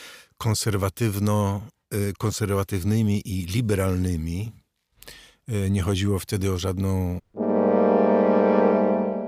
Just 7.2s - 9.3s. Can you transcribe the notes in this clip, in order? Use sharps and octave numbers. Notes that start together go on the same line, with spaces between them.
G#2 G3 A3 A#3